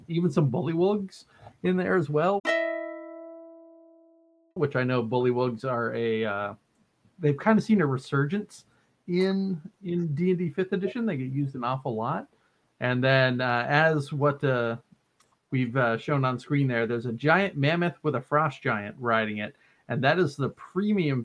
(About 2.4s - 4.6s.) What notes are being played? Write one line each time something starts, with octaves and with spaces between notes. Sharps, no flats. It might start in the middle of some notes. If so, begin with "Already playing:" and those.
E4 D#5 E5